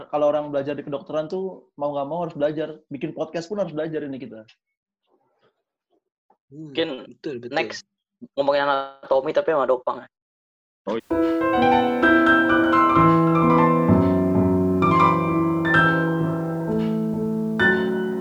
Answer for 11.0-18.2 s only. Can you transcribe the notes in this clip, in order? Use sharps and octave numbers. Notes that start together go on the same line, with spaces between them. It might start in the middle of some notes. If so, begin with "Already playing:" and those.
E4 B4
C5
B3 F#5
G5
F#5 A5
E4 E6 G6
E6 G6
E4 D6 F#6
F#6
C6 E6
D6
E3 C6 E6
E6
D6
B3 C6
B5 D6
A5 C6
F#2
F#2
E3 D6
C6
B5 D6
E4
A6
E3 E6 G6
E3
A3
A3
F#3 F#6 A6